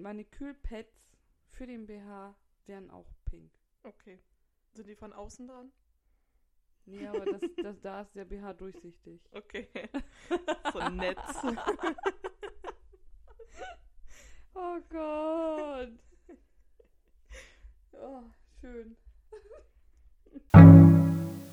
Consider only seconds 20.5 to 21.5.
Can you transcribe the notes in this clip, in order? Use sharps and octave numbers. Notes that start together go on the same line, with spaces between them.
G2 E3 C#4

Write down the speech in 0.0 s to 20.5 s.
meine Kühlpads für den BH wären auch pink. Okay. Sind die von außen dran? Nee, aber das, das, da ist der BH durchsichtig. Okay. so ein Netz. Oh Gott. Oh, schön.